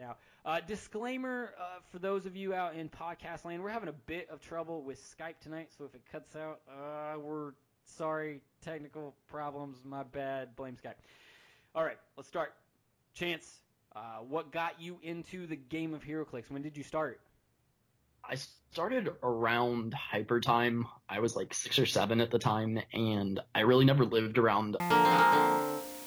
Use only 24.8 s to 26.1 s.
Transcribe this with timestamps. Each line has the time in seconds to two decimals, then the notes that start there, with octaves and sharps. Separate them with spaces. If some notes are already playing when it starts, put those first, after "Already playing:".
Already playing: F3
24.90 D3 A#3
25.05 C4
25.11 F3 G#3
25.18 A#3
25.32 D3 C4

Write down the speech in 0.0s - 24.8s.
Now, uh, disclaimer uh, for those of you out in podcast land, we're having a bit of trouble with Skype tonight, so if it cuts out, uh, we're sorry. Technical problems, my bad. Blame Skype. All right, let's start. Chance, uh, what got you into the game of HeroClix? When did you start? I started around Hypertime. I was like six or seven at the time, and I really never lived around